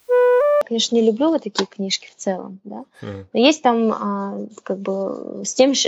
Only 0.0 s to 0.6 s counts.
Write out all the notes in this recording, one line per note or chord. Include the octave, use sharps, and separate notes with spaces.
B4
D5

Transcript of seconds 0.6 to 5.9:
конечно, не люблю вот такие книжки в целом, да. Но есть там, а, как бы, с тем, с